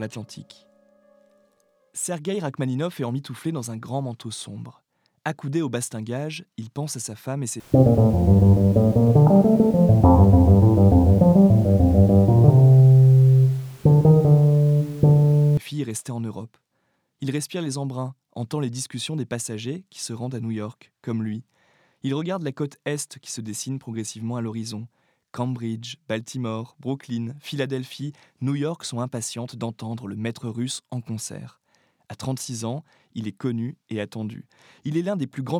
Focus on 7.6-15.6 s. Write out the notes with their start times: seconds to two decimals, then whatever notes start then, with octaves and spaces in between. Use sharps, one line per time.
7.73 C3
7.86 A#2
7.97 A2
8.13 F2
8.27 G2
8.42 G2
8.56 G2
8.76 A2
8.95 A#2
9.15 D3
9.30 G3
9.44 A3
9.60 A3
9.74 F3
9.89 A2
10.03 F2
10.18 G2
10.33 F2
10.47 G2
10.62 A2
10.77 G2
10.91 F2
11.06 G2
11.21 F3
11.35 G3
11.50 A2
11.65 G2
11.79 F2
11.94 G2
12.09 G2
12.28 A#2
12.44 D3
12.48 C3
13.85 D3
14.05 D#3
14.24 D3
15.03 D3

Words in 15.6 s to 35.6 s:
filles restées en Europe. Il respire les embruns, entend les discussions des passagers qui se rendent à New York, comme lui. Il regarde la côte est qui se dessine progressivement à l'horizon. Cambridge, Baltimore, Brooklyn, Philadelphie, New York sont impatientes d'entendre le maître russe en concert. À 36 ans, il est connu et attendu. Il est l'un des plus grands